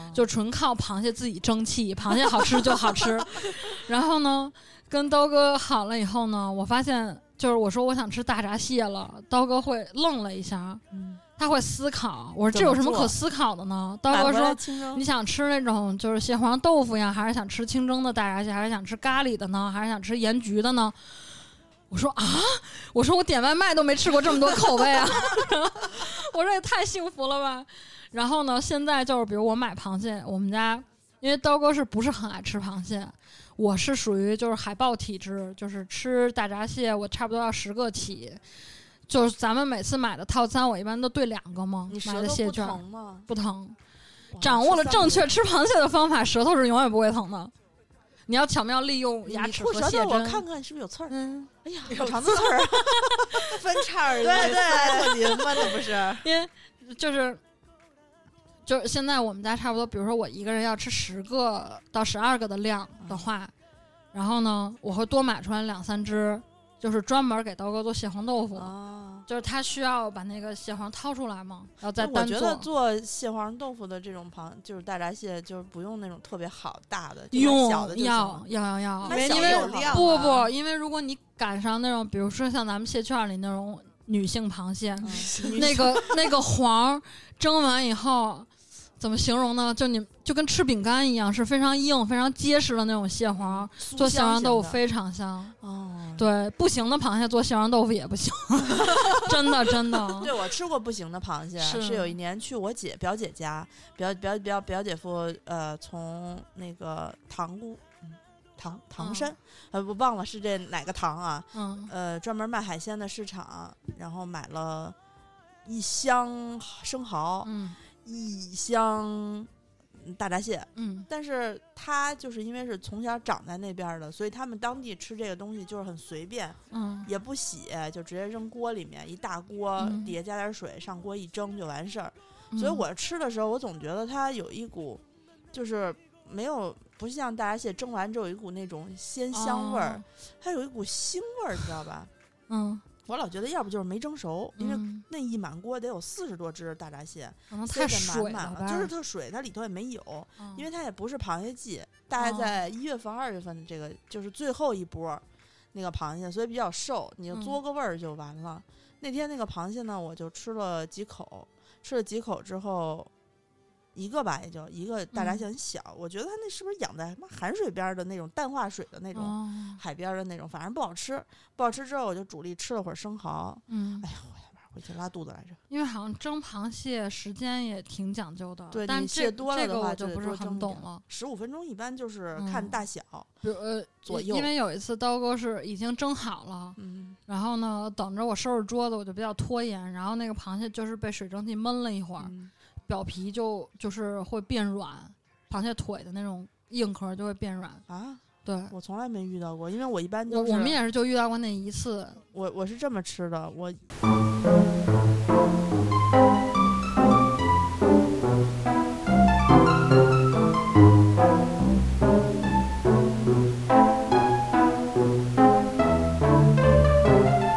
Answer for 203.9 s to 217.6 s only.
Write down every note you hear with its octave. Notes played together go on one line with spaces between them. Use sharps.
A2 D6
F3 G#3
A2
F3 A3 E4
G#2
C6
G#3 C4 B5
B5
C2 D6
E6
B2 G#3 C4
D6
F2 B5
C3 G#3 D4
B2
B3 E4
C2 F5
A5
D6
C3 E3 B3 E4 C6
F6
E6
C3 F6
E6
E3 A3 D6
C6
G#2 B5
F3 B3 E4
C2
C3 G#3 D4
C2 A5
B2 A3
B2
A3 C4 E4
B2 G#5
B3 E4
B2
G#3 C4
E2 E5
D3 A3 E4
C5
D2 D5
D5
C3 G#3 E5
F5
A5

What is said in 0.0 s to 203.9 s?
就纯靠螃蟹自己争气，螃蟹好吃就好吃。然后呢，跟刀哥好了以后呢，我发现就是我说我想吃大闸蟹了，刀哥会愣了一下，嗯他会思考。我说这有什么可思考的呢？刀哥说。你想吃那种就是蟹黄豆腐呀，还是想吃清蒸的大闸蟹，还是想吃咖喱的呢，还是想吃盐焗的呢？我说啊，我说我点外卖都没吃过这么多口味啊！我说也太幸福了吧。然后呢，现在就是比如我买螃蟹，我们家因为刀哥是不是很爱吃螃蟹，我是属于就是海豹体质，就是吃大闸蟹我差不多要十个起。就是咱们每次买的套餐，我一般都兑两个嘛你，买舌蟹券疼吗？不疼。掌握了正确吃螃蟹的方法，舌头是永远不会疼的。你要巧妙利用牙齿和蟹针。看看是不是有刺儿？嗯，哎呀，有肠子刺儿，分叉儿 对对，特淋巴那不是？因为就是就是现在我们家差不多，比如说我一个人要吃十个到十二个的量的话，然后呢，我会多买出来两三只，就是专门给刀哥做蟹黄豆腐。啊，就是他需要把那个蟹黄掏出来嘛，然后再我觉得做。蟹黄豆腐的这种螃，就是大闸蟹，就是不用那种特别好大的，用小的要。要要要，因为不啊不，因为如果你赶上那种，比如说像咱们蟹券里那种女性螃蟹，嗯那个那个黄蒸完以后，怎么形容呢？就你就跟吃饼干一样，是非常硬、非常结实的那种蟹黄，酥做蟹黄豆腐非常香。哦。对，不行的螃蟹做蟹黄豆腐也不行，真的真的。对，我吃过不行的螃蟹，是是有一年去我姐表姐家，表表表表姐夫呃从那个塘沽，嗯，唐唐山，呃，我忘了是这哪个塘啊，嗯呃，专门卖海鲜的市场，然后买了一箱生蚝，嗯一箱嗯大闸蟹，嗯。但是他就是因为是从小长在那边儿的，所以他们当地吃这个东西就是很随便，嗯。也不洗，就直接扔锅里面，一大锅，嗯。底下加点水，上锅一蒸就完事儿。嗯，所以我吃的时候，我总觉得它有一股，就是没有不像大闸蟹蒸完之后有一股那种鲜香味儿，哦。它有一股腥味儿，你知道吧？嗯，我老觉得要不就是没蒸熟，因为嗯那一满锅得有四十多只大闸蟹，可能太水满满了，就是特水，它里头也没有，嗯因为它也不是螃蟹季，大概哦在一月份、二月份这个就是最后一波那个螃蟹，所以比较瘦，你就嗯嘬个味儿就完了。那天那个螃蟹呢，我就吃了几口，吃了几口之后。一个吧，也就一个大闸蟹很小，我觉得它那是不是养在什么海水边儿的那种淡化水的那种、哦海边儿的那种，反正不好吃。不好吃之后，我就主力吃了会儿生蚝。嗯哎，呀，我他妈回去拉肚子来着。因为好像蒸螃蟹时间也挺讲究的，对但这你蟹多了这个的话就不是很懂了。十五分钟一般就是嗯看大小，呃，左右因为有一次刀哥是已经蒸好了，嗯，然后呢，等着我收拾桌子，我就比较拖延，然后那个螃蟹就是被水蒸气闷了一会儿，嗯表皮就就是会变软，螃蟹腿的那种硬壳就会变软。啊，对，我从来没遇到过，因为我一般就是我我们也是就遇到过那一次，我我是这么吃的，我